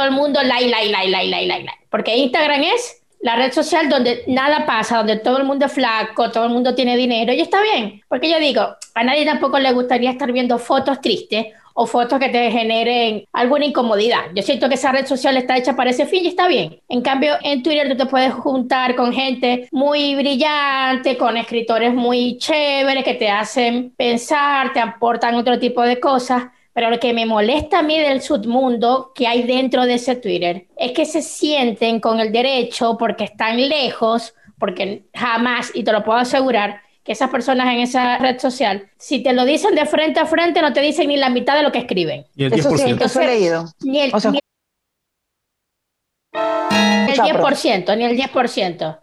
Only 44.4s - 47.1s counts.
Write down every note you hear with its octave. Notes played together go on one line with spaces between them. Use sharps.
D#4 F4 A4 D#5 E5
G#3 A#4 E5 G#5 A#5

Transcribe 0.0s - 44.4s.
el mundo like, like, like, like, like, like, like. Porque Instagram es la red social donde nada pasa, donde todo el mundo es flaco, todo el mundo tiene dinero y está bien. Porque yo digo, a nadie tampoco le gustaría estar viendo fotos tristes o fotos que te generen alguna incomodidad. Yo siento que esa red social está hecha para ese fin y está bien. En cambio, en Twitter tú te puedes juntar con gente muy brillante, con escritores muy chéveres que te hacen pensar, te aportan otro tipo de cosas pero lo que me molesta a mí del submundo que hay dentro de ese Twitter es que se sienten con el derecho porque están lejos, porque jamás, y te lo puedo asegurar, que esas personas en esa red social, si te lo dicen de frente a frente, no te dicen ni la mitad de lo que escriben. Y el Eso sí, 10%. eso he leído. Ni el, O sea, ni